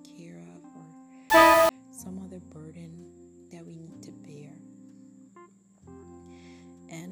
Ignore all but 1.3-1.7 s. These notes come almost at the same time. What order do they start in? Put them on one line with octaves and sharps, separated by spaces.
A5 E4 D#5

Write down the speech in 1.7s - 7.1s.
some other burden that we need to bear. And